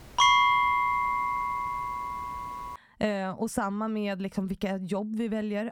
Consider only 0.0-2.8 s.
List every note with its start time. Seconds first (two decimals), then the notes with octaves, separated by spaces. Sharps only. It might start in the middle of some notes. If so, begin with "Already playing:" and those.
0.18 B5 C#6 C7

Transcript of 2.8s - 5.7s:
Eh, och samma med liksom vilka jobb vi väljer.